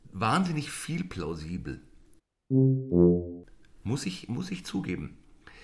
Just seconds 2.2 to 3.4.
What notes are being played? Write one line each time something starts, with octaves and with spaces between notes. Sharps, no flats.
C3
F2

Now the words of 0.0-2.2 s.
wahnsinnig viel plausibel.